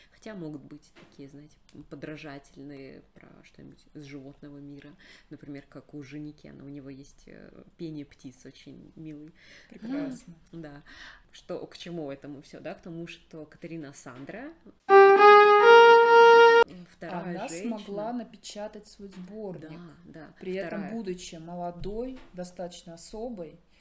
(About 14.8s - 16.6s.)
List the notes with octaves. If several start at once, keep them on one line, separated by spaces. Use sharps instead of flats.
G4
G#4
A#4
A#4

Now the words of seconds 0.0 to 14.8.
Хотя могут быть такие, знаете, подражательные про что-нибудь из животного мира. Например, как у Женикена, у него есть э, пение птиц очень милый. Прекрасно. Да. Что, к чему этому все, да? К тому, что Катерина Сандра,